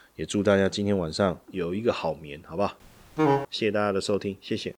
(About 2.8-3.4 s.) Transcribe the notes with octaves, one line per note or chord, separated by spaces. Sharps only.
D#3
C#3